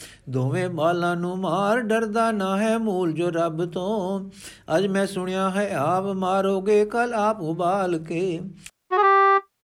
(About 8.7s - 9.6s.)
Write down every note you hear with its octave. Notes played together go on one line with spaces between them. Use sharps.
F#4
G#4
G4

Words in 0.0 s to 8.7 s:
ਦੋਵੇਂ ਬਾਲਾਂ ਨੂੰ ਮਾਰ ਡਰਦਾ ਨਾ ਹੈ ਮੂਲ ਜੋ ਰੱਬ ਤੋਂ। ਅੱਜ ਮੈਂ ਸੁਣਿਆ ਹੈ ਆਪ ਮਾਰੋਗੇ, ਕਲ ਆਪ ਉਬਾਲ ਕੇ।